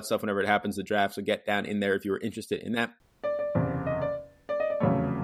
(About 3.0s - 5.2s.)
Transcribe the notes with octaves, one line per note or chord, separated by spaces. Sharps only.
D5
D5
F#1 E2 C3
D#5
D5
D5
D#5
D5
F1 E2 C#3 F#3 A3 C#5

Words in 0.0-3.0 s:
stuff whenever it happens, the draft. So get down in there if you're interested in that.